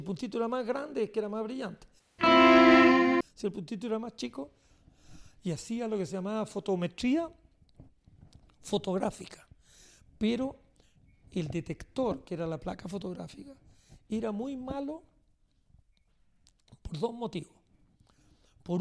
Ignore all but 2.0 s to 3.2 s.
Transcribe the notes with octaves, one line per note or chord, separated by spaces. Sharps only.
C4 E4 F4